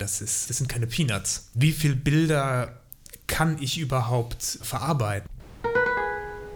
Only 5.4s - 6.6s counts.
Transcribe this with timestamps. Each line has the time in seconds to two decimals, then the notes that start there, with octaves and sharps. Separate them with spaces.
5.64 A#4
5.75 B4
5.86 B4
5.97 G#4